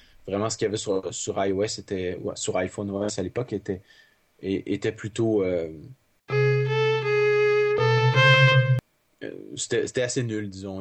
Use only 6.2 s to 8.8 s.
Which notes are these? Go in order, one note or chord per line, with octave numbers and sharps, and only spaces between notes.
C3 G#4
A4
G#4
B2 A4
C3
C#3 C5
C3
B2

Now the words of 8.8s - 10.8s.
C'était, assez nul, disons.